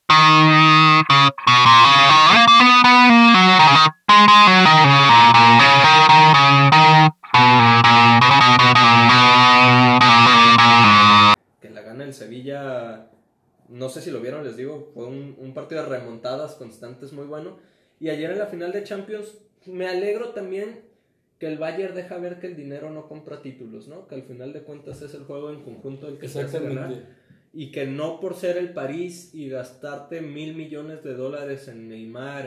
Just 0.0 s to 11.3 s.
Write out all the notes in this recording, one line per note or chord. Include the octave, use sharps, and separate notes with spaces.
D#3
C#3
B2
A#2
C#3
D#3
A#3
A#3
B3
B3
A#3
F#3
D#3
C#3
D#3
G#3
G#3
F#3
D#3
C#3
A#2
A#2
C#3
D#3
D#3
C#3
D#3
B2
A#2
A#2
B2
C#3
B2
B2
B2
A#2
B2
B2
A#2
B2
A#2
A#2
G#2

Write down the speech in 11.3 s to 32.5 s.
que la gana el Sevilla no sé si lo vieron, les digo, fue un, un partido de remontadas constantes muy bueno. Y ayer en la final de Champions me alegro también que el Bayern deja ver que el dinero no compra títulos, ¿no? Que al final de cuentas es el juego en conjunto el que se hace ganar. Y que no por ser el París y gastarte mil millones de dólares en Neymar,